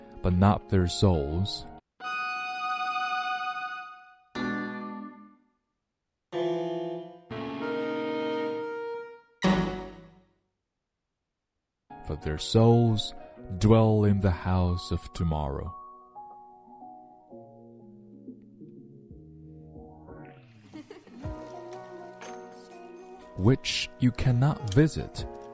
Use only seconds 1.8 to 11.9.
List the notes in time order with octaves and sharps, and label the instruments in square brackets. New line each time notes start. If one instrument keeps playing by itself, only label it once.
[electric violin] F#5 D#6
[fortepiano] B2 [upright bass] G#3 [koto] D4
[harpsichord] E3 F3
[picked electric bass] A#2 C#3 [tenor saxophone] A3
[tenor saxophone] D#4 [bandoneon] A#4
[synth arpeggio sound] G1 E3 F#3 A#5 A#6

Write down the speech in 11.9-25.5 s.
for their souls dwell in the house of tomorrow. Which you cannot visit,